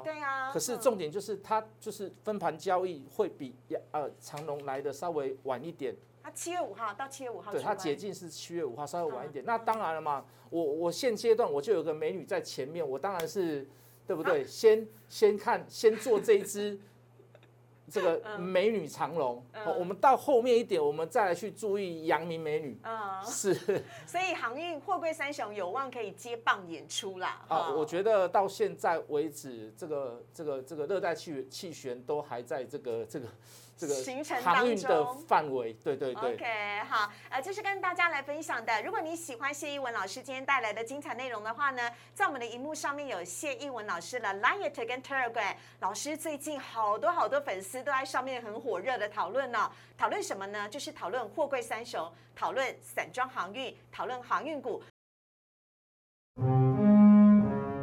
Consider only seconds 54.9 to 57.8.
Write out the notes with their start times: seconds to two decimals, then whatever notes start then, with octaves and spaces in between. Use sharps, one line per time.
56.41 C3
56.76 G#3
57.44 C#3